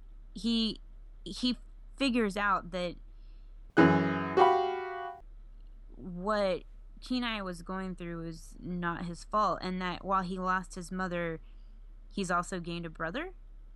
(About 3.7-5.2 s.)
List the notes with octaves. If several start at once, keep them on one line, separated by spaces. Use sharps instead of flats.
F#2 E3 G#4 F#6
F#4 G4 F5 F#5 B5